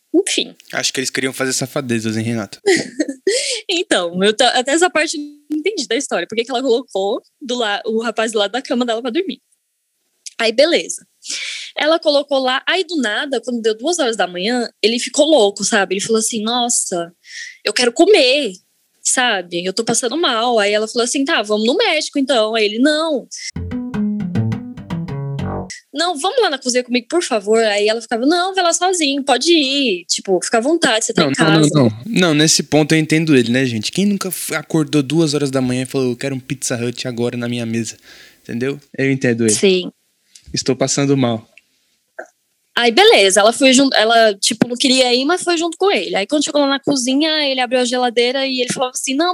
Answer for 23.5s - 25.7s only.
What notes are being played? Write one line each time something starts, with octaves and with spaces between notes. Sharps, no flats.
F2
B3
G#3
F3
A2
B3
G2
E3
C#3
F#1